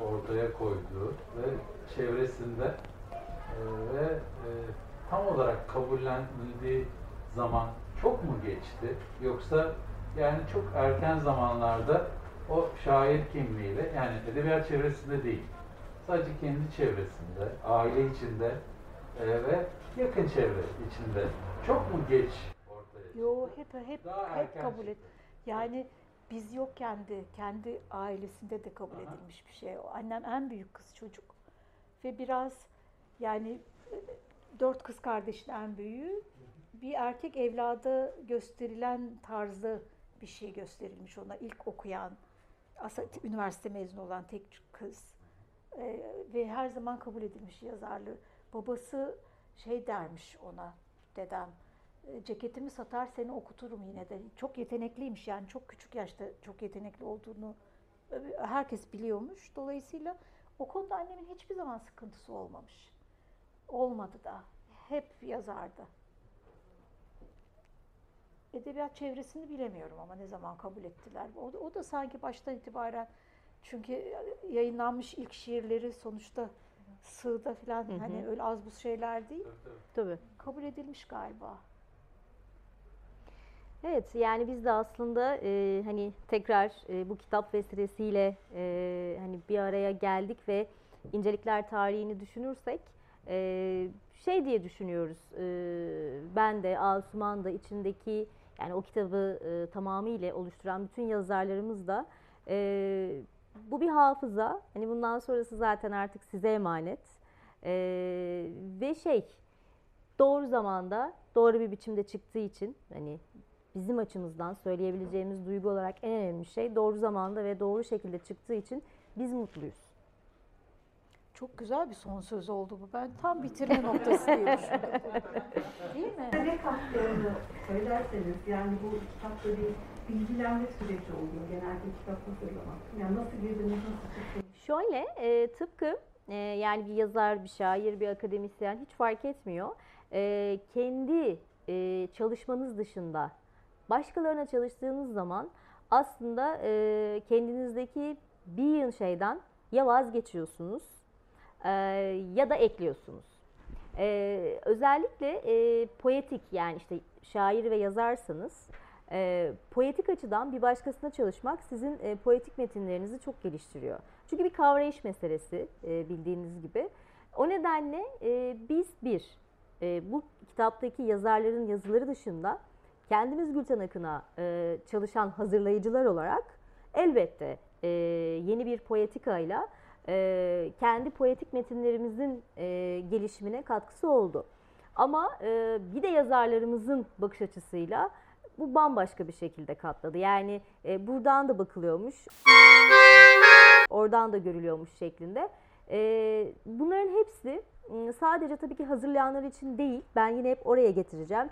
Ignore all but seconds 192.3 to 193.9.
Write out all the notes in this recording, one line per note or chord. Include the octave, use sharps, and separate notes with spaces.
C4 A#4 C6 C#6
G4 C5
G4 G#4 A#4 C5 C#5 G#5